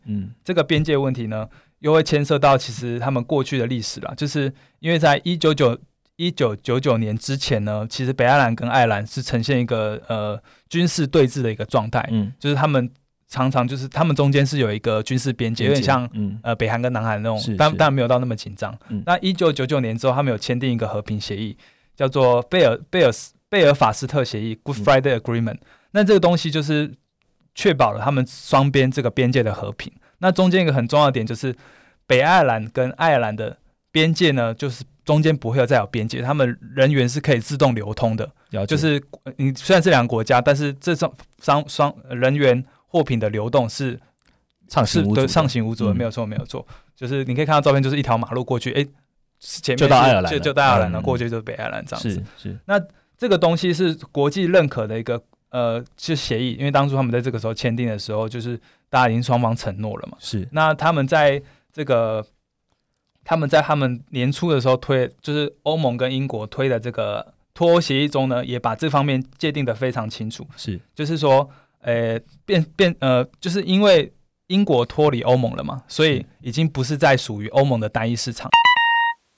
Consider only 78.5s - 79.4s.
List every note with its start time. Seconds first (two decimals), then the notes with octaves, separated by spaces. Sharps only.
78.54 A#5
78.65 B5
78.77 A#5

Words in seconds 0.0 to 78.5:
嗯。这个边界问题呢，又会牵涉到其实他们过去的历史啦，就是因为在一九九一九九九年之前呢，其实北爱尔兰跟爱尔兰是呈现一个呃军事对峙的一个状态，嗯，就是他们常常就是他们中间是有一个军事边界，有点像嗯呃北韩跟南韩那种是，但当然没有到那么紧张嗯。那一九九九年之后，他们有签订一个和平协议，叫做贝尔贝尔斯贝尔法斯特协议 （Good 嗯 Friday Agreement）。那这个东西就是确保了他们双边这个边界的和平。那中间一个很重要的点就是，北爱尔兰跟爱尔兰的边界呢，就是中间不会有再有边界，他们人员是可以自动流通的。就是呃你虽然是两个国家，但是这种双双人员货品的流动是畅行无阻的，上行无阻的，嗯没有错，没有错。就是你可以看到照片，就是一条马路过去，诶，前面就到爱尔兰就就到爱尔兰了，嗯过去就是北爱尔兰这样子。是是这个东西是国际认可的一个呃，就协议，因为当初他们在这个时候签订的时候，就是大家已经双方承诺了嘛。是那他们在这个他们在他们年初的时候推，就是欧盟跟英国推的这个脱欧协议中呢，也把这方面界定的非常清楚。是就是说，呃，变变呃，就是因为英国脱离欧盟了嘛，所以已经不是在属于欧盟的单一市场。